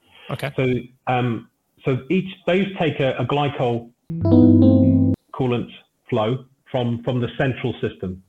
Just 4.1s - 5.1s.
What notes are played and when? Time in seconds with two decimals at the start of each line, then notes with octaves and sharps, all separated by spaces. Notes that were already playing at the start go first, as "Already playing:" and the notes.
Already playing: E3
4.21 G2 E4
4.32 B3 D#4
4.42 G2
4.62 A3 C4
4.83 E3